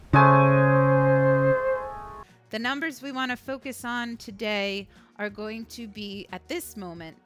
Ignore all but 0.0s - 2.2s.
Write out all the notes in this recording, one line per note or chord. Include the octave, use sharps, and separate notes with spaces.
C#3 G#3 A3 C5 G#5